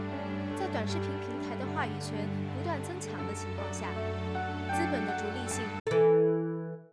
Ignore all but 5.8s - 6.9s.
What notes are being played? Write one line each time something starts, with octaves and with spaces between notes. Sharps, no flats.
E3 A4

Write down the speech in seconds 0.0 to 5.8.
在短视频平台的话语权不断增强的情况下，资本的逐利性